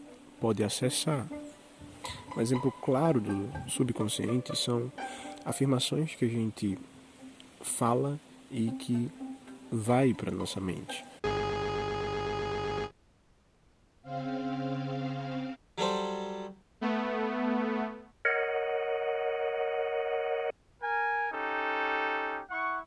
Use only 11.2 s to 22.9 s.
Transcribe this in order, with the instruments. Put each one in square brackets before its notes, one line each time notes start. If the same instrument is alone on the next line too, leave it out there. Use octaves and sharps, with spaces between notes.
[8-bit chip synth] G1 G#4
[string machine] C#3 C4 F5
[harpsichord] F#3 G3 A4 C5
[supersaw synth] A3 B3
[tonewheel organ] A#4 C#5 D#5 F#5
[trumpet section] A#4 G#5
C#4 D#4 G4 A4
E4 F#5 C#6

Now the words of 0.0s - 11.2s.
pode acessar. Um exemplo claro do subconsciente são afirmações que a gente fala e que vai para nossa mente